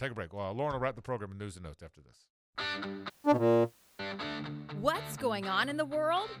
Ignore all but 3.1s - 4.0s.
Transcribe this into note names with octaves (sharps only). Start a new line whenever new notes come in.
D4
B2
A#2